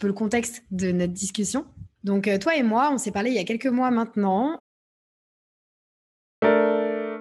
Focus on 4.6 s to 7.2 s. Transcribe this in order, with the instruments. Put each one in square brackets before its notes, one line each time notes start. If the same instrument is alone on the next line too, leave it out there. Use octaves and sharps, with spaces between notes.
[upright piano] A3 D4 A#4 D5